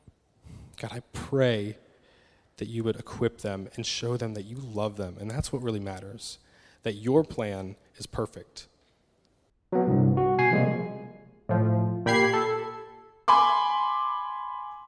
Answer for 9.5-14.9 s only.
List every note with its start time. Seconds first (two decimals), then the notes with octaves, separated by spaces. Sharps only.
9.72 F#3 B3
9.87 C2 G2
10.17 F#4
10.38 B2 G#5 C7
10.51 C3 F3 G3 G#3 A#3
11.49 A2 F3
12.06 A#2 G4 B5 G#6 C7
12.33 A4
13.28 G#5 B5 C6 D6